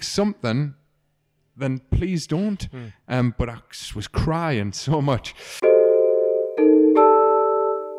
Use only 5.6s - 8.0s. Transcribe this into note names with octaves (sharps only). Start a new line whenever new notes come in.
F#4 G4 A4 C5 D#5
D#4 A4 A#4
G4 A4 D5 A5 E6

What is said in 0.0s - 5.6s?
something, then please don't. Um, but I was crying so much.